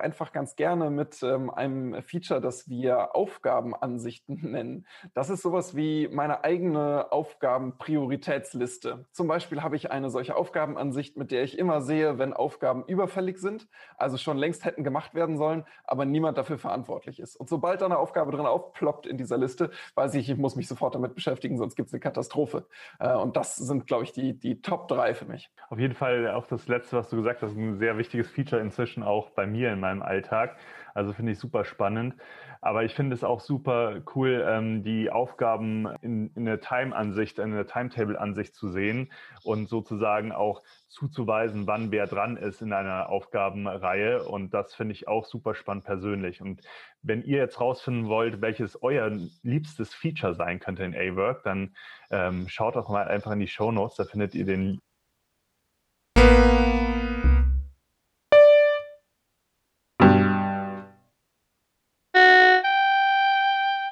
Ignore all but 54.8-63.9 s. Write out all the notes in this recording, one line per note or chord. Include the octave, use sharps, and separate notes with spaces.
A1 A#3 B3 B4
C2
D5
G2 B2
F#4
G5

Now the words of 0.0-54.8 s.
einfach ganz gerne mit ähm, einem Feature, das wir Aufgabenansichten nennen. Das ist sowas wie meine eigene Aufgabenprioritätsliste. Zum Beispiel habe ich eine solche Aufgabenansicht, mit der ich immer sehe, wenn Aufgaben überfällig sind, also schon längst hätten gemacht werden sollen, aber niemand dafür verantwortlich ist. Und sobald da eine Aufgabe drin aufploppt in dieser Liste, weiß ich, ich muss mich sofort damit beschäftigen, sonst gibt es eine Katastrophe. Äh, und das sind, glaube ich, die, die Top drei für mich. Auf jeden Fall auch das Letzte, was du gesagt hast, ein sehr wichtiges Feature inzwischen auch bei mir in meinem Alltag. Also finde ich super spannend. Aber ich finde es auch super cool, ähm, die Aufgaben in, in der Time-Ansicht, in der Timetable-Ansicht zu sehen und sozusagen auch zuzuweisen, wann wer dran ist in einer Aufgabenreihe. Und das finde ich auch super spannend persönlich. Und wenn ihr jetzt rausfinden wollt, welches euer liebstes Feature sein könnte in A-Work, dann ähm, schaut doch mal einfach in die Show Notes. Da findet ihr den